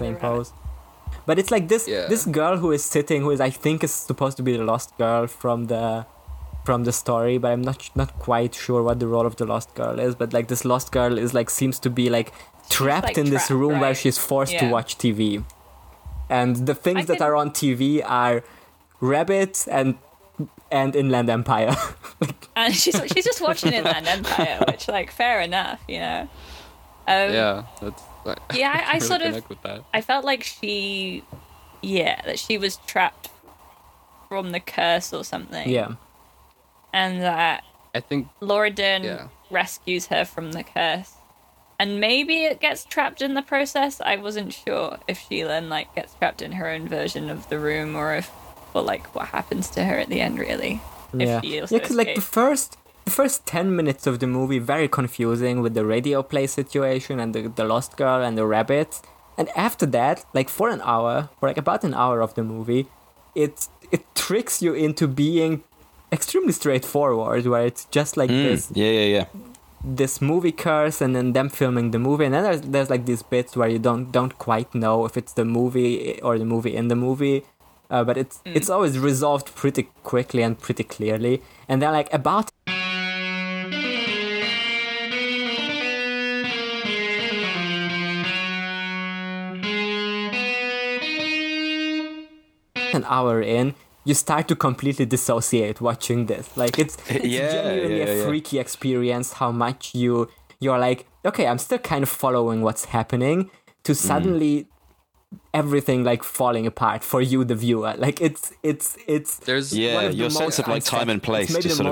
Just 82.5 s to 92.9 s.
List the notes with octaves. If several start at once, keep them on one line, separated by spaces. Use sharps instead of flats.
F#3
D4
B3
A#3
G#3
A#3
B3
A#3
D4
D4
B3
B3
A#3
G#3
A#3
G#3
F#3
F3
F3
F#3
G#3
B3
D#4
D#4
B3